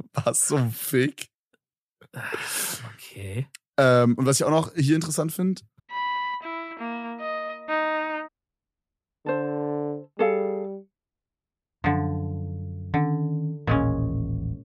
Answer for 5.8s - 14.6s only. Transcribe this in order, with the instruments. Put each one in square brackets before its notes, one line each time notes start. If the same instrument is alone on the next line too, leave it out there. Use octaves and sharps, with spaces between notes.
[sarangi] B5
E4
A#3
D#5
D#4
[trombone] D3 [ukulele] A4 C5
[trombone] G3 [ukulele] G#4 A4 F5
[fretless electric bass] F#2 [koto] D3 F3
[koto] D3 [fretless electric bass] D#3 C#4
[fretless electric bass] D#1 A1 [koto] A#2 G#3 C#4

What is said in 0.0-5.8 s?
Was zum Fick. Okay. Ähm, und was ich auch noch hier interessant finde,